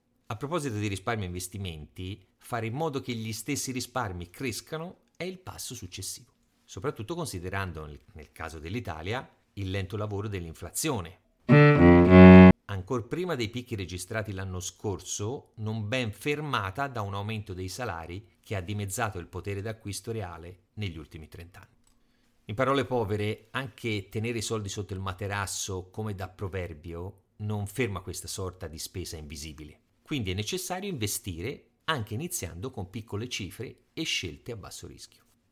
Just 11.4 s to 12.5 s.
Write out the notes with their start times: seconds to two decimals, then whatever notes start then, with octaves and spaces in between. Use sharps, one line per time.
11.50 D3
11.79 F2
12.09 F#2